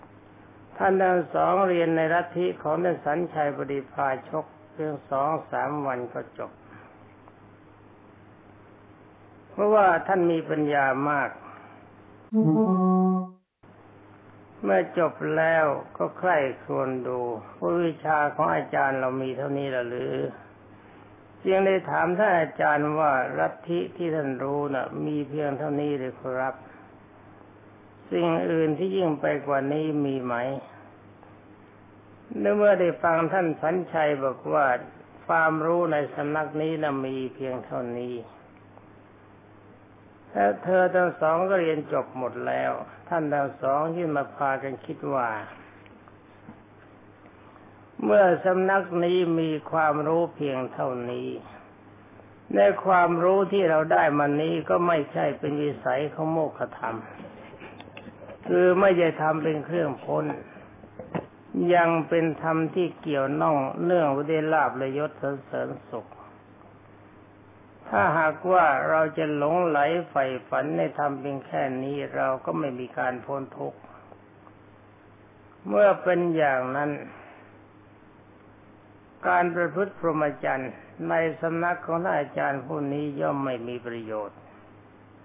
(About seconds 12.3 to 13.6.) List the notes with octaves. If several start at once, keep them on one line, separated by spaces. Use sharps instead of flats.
A3
D#3
A3
F#3
F#3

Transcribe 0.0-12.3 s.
ท่านทั้งสองเรียนในรัฐิของท่านสัญชัยบดีพาชกเพียงสองสามวันก็จบเพราะว่าท่านมีปัญญามาก